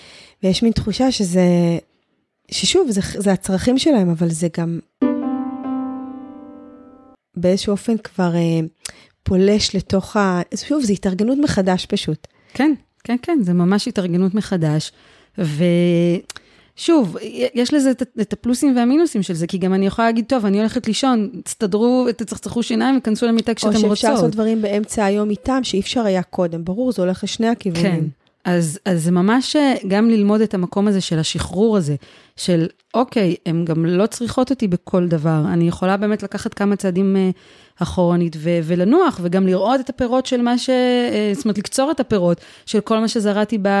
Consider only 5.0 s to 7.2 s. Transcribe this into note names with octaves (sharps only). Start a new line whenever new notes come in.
B3 D4
C4
C4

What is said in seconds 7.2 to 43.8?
באיזשהו אופן כבר אה, פולש לתוך ה... שוב, זה התארגנות מחדש פשוט. כן, כן, כן, זה ממש התארגנות מחדש. ו... שוב, יש לזה את הפלוסים והמינוסים של זה, כי גם אני יכולה להגיד, טוב, אני הולכת לישון, תסתדרו, תצחצחו שיניים וכנסו למיטה כשאתם רוצות. או שאפשר לעשות דברים באמצע היום איתם, שאי אפשר היה קודם, ברור, זה הולך לשני הכיוונים. כן, אז, אז זה ממש אה, גם ללמוד את המקום הזה של השחרור הזה, של אוקיי, הן גם לא צריכות אותי בכל דבר, אני יכולה באמת לקחת כמה צעדים אה, אחורנית ו- ולנוח, וגם לראות את הפירות של מה ש... אה, זאת אומרת, לקצור את הפירות של כל מה שזרעתי